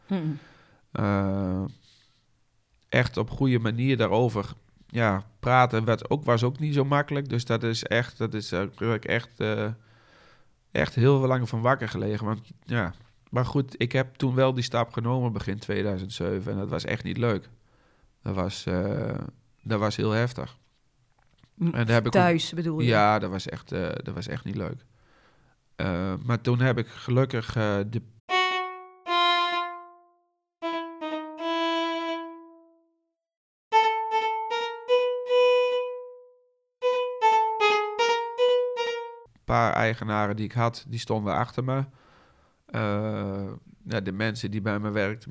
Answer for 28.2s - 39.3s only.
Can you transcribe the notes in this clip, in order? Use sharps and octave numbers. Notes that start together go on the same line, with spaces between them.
F#4
F4
E4
D#4
E4
A4
A4
A#4
B4
B4
B4
A4
G#4
A#4
B4
A#4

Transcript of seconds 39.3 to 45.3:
paar eigenaren die ik had, die stonden achter me. Ja, de mensen die bij me werkten.